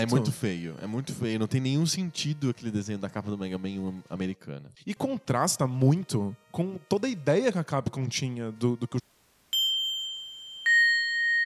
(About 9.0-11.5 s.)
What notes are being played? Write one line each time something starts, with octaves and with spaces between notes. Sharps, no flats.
G7
A#6